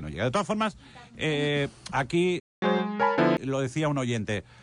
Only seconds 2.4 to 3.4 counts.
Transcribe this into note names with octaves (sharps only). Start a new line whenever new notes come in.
F#3 G#3 C5
G#3
A#4 C#5 G#5 A5 B5
D3 F3 B3 E4